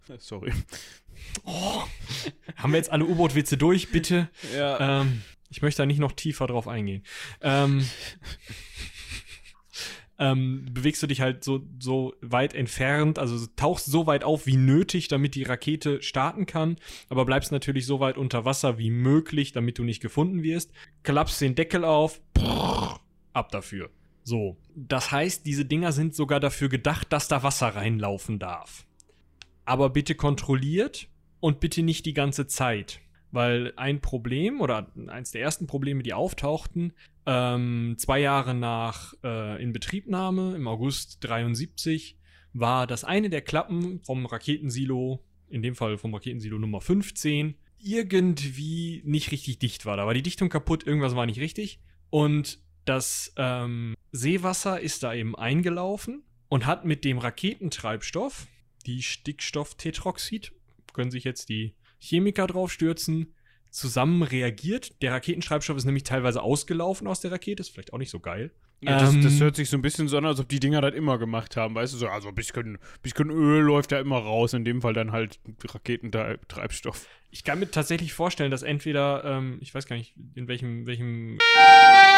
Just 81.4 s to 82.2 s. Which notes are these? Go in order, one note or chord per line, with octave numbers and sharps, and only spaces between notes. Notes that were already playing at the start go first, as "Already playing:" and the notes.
Already playing: A#4
G5
G4